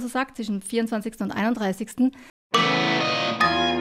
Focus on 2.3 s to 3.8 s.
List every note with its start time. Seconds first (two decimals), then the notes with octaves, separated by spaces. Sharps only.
2.54 C#3 E3 A3 B3 A#4 D6
3.01 A#2 D#5
3.41 E2 F4 G#5 D#6 A6 A#6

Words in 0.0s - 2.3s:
so sagt, zwischen 24. und 31.,